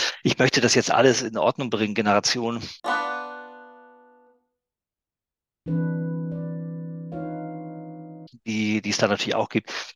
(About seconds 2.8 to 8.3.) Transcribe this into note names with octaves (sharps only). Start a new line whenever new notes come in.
B3 D4 F4
E3 G3 C4 D4 E4 B4
D5
D#4 F4 B4 C#5 F5